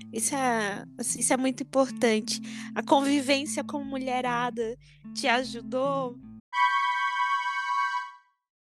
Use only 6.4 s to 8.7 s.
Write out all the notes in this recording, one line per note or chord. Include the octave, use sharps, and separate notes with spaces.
B5 C#6 G6